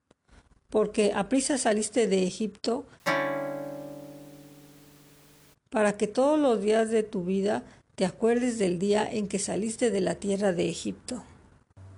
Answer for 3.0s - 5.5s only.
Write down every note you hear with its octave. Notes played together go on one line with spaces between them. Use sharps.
D3 G3 C#4 E4 D5